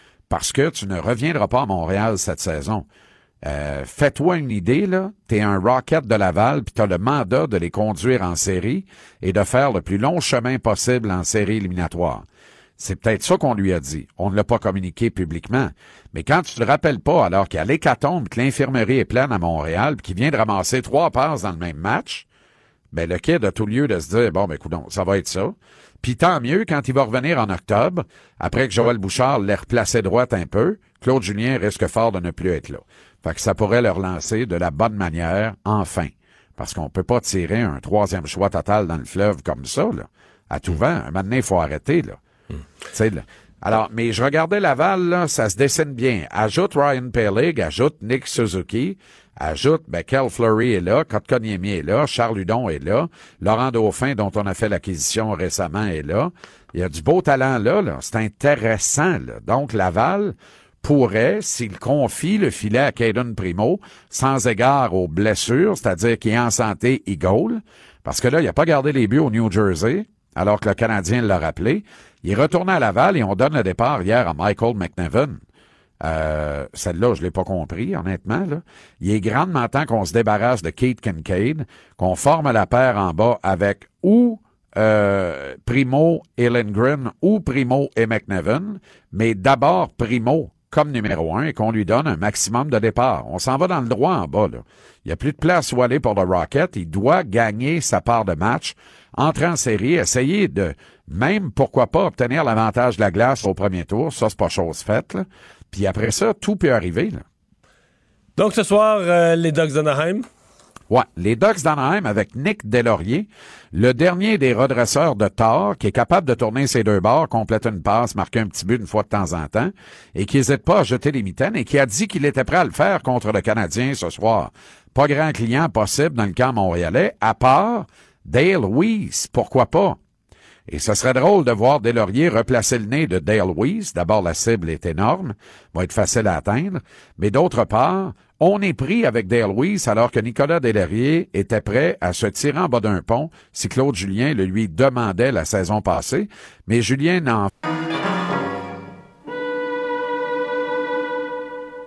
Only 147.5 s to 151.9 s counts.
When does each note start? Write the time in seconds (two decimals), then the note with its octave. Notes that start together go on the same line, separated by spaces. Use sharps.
147.64 D#3 B3 D#4
147.90 C#3 A3 F#4 D5 G#5
148.03 F3 G3 G#3 A#3 C#4
148.29 C#2 G2 C#4
149.26 D4 B4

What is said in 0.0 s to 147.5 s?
parce que tu ne reviendras pas à Montréal cette saison. Euh, fais-toi une idée, là. T'es un Rocket de Laval, puis t'as le mandat de les conduire en série et de faire le plus long chemin possible en série éliminatoire. C'est peut-être ça qu'on lui a dit. On ne l'a pas communiqué publiquement. Mais quand tu te rappelles pas, alors qu'il y a l'hécatombe, que l'infirmerie est pleine à Montréal, puis qu'il vient de ramasser trois passes dans le même match, ben le kid a tout lieu de se dire, bon, ben écoute, ça va être ça. Puis tant mieux, quand il va revenir en octobre, après que Joël Bouchard l'ait replacé droite un peu, Claude Julien risque fort de ne plus être là. Fait que ça pourrait le relancer de la bonne manière, enfin. Parce qu'on peut pas tirer un troisième choix total dans le fleuve comme ça, là. À tout vent. Maintenant, il faut arrêter, là. Là. Alors, mais je regardais Laval, là, ça se dessine bien. Ajoute Ryan Pellig, ajoute Nick Suzuki, ajoute, ben, Kel Fleury est là, Kotkaniemi est là, Charles Hudon est là, Laurent Dauphin, dont on a fait l'acquisition récemment, est là. Il y a du beau talent là. C'est intéressant, là. Donc, Laval pourrait, s'il confie le filet à Caden Primo, sans égard aux blessures, c'est-à-dire qu'il est en santé, il goal, parce que là, il a pas gardé les buts au New Jersey, alors que le Canadien l'a rappelé. Il est à Laval et on donne le départ hier à Michael McNevin. Euh, celle-là, je l'ai pas compris, honnêtement. Là. Il est grandement temps qu'on se débarrasse de Kate Kincaid, qu'on forme la paire en bas avec ou euh, Primo et Lindgren ou Primo et McNevin, mais d'abord Primo comme numéro un et qu'on lui donne un maximum de départ. On s'en va dans le droit en bas. Là. Il n'y a plus de place où aller pour le Rocket. Il doit gagner sa part de match, entrer en série, essayer de même, pourquoi pas, obtenir l'avantage de la glace au premier tour. Ça, c'est pas chose faite. Puis après ça, tout peut arriver. Là. Donc ce soir, euh, les Ducks d'Anaheim. Ouais, les Ducks d'Anaheim avec Nick Delaurier, le dernier des redresseurs de tort, qui est capable de tourner ses deux bords, compléter une passe, marquer un petit but une fois de temps en temps, et qui n'hésite pas à jeter les mitaines, et qui a dit qu'il était prêt à le faire contre le Canadien ce soir. Pas grand client possible dans le camp montréalais, à part Dale Weiss, pourquoi pas? Et ce serait drôle de voir Delaurier replacer le nez de Dale Weiss. D'abord, la cible est énorme, va être facile à atteindre. Mais d'autre part, on est pris avec Dale Weiss alors que Nicolas Delaurier était prêt à se tirer en bas d'un pont si Claude Julien le lui demandait la saison passée. Mais Julien n'en